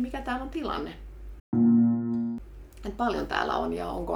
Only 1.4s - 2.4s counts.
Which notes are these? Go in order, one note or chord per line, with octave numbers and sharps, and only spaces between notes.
A#2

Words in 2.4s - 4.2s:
Että paljon täällä on ja onko